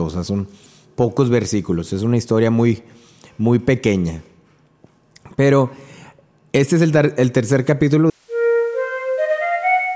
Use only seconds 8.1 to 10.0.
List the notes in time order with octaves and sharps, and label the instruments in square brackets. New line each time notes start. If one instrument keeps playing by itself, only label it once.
[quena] A#4
C5
D#5
D#5
F5
F#5